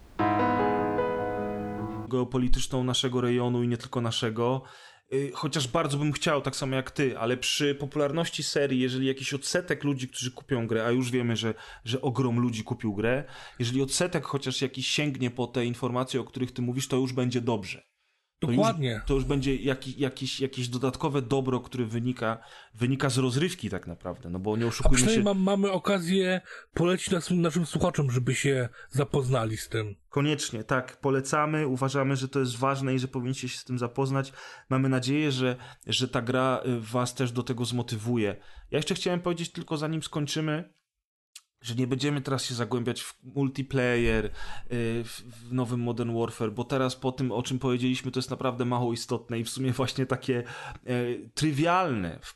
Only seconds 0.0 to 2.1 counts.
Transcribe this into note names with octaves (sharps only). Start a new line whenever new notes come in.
G#2 E4
B3
G#2 G#4
G#2
G#2 B4
G#2
G#3
G#2
A2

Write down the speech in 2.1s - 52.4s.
geopolityczną naszego rejonu i nie tylko naszego. E, chociaż bardzo bym chciał, tak samo jak ty, ale przy popularności serii, jeżeli jakiś odsetek ludzi, którzy kupią grę, a już wiemy, że, że ogrom ludzi kupił grę, jeżeli odsetek chociaż jakiś sięgnie po te informacje, o których ty mówisz, to już będzie dobrze. Dokładnie. To już, to już będzie jakiś, jakiś, jakieś dodatkowe dobro, które wynika, wynika z rozrywki tak naprawdę, no bo nie oszukujmy A się. Mam, mamy okazję polecić naszym, naszym słuchaczom, żeby się zapoznali z tym. Koniecznie, tak, polecamy, uważamy, że to jest ważne i że powinniście się z tym zapoznać. Mamy nadzieję, że, że ta gra y, was też do tego zmotywuje. Ja jeszcze chciałem powiedzieć tylko zanim skończymy, że nie będziemy teraz się zagłębiać w multiplayer, y, w nowym Modern Warfare, bo teraz po tym, o czym powiedzieliśmy, to jest naprawdę mało istotne i w sumie właśnie takie e, trywialne w